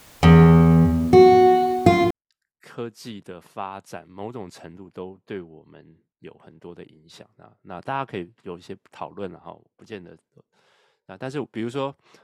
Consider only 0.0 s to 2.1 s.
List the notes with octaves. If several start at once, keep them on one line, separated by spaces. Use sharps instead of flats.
E2
F#4
F4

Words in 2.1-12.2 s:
科技的发展，某种程度都对我们有很多的影响。那那大家可以有一些讨论了哈，不见得啊，但是比如说，